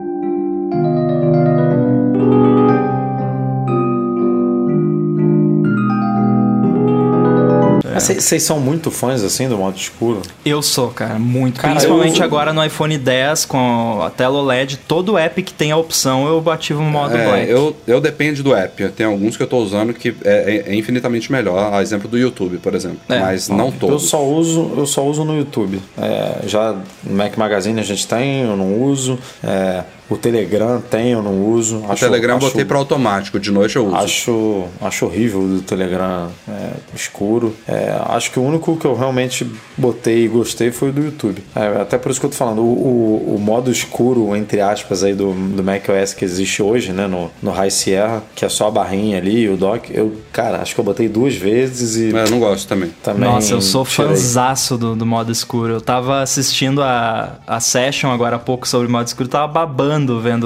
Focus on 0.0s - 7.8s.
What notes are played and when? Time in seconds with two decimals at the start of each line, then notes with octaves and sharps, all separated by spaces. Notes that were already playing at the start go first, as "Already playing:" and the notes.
Already playing: G3 D4 F4 G5
0.23 G3 D4 F4
0.72 C3 D#3 B3 F4 F5
0.84 D#5
0.97 D#5
1.09 D5
1.21 C3 D#3 B3 F4
1.34 F5
1.46 D#5
1.58 B4
1.70 B2 G3 B3 D4
2.15 G4
2.20 B2 G3 B3 D4 G#4
2.32 G#4
2.44 G4
2.57 G#4
2.69 C3 G3 C4 G5
3.18 C3 G3 C4
3.67 G3 B3 F4 D#6
4.17 G3 B3 F4
4.66 D#3 G#3 D4 F4
5.16 D#3 G#3 D4 F4
5.65 B2 G#3 B3 D#4 F6
5.77 D#6
5.90 G5
6.02 F5
6.14 B2 G#3 B3 D#4
6.63 C3 F3 B3 D#4 G4
6.76 G#4
6.88 G#4
7.00 G4
7.12 C3 F3 B3 D#4 G#4
7.25 B4
7.37 D5
7.50 G#5
7.62 D3 F3 G#3 D4 B5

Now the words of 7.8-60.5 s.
Vocês vocês são muito fãs assim do modo escuro? Eu sou, cara, muito. Cara, Principalmente eu- agora no iPhone 10 com a tela OLED, todo app que tem a opção eu ativo o modo É, black. eu, eu dependo do app. Tem alguns que eu tô usando que é, é- é infinitamente melhor. A exemplo do YouTube, por exemplo. É, Mas não Eu todos. só uso, eu só uso no YouTube. É, já no Mac Magazine a gente tem, eu não uso. É, O Telegram tem, eu não uso. O Telegram eu botei para automático, de noite eu uso. Acho, acho horrível o Telegram é, escuro. É, acho que o único que eu realmente botei e gostei foi o do YouTube. É, até por isso que eu tô falando, o, o, o, modo escuro, entre aspas, aí do, do macOS que existe hoje, né, no, no High Sierra, que é só a barrinha ali, o dock, eu, cara, acho que eu botei duas vezes e. É, eu não gosto também. também Nossa, eu sou fãzaço do, do modo escuro. Eu tava assistindo a, a session agora há pouco sobre modo escuro, tava babando vendo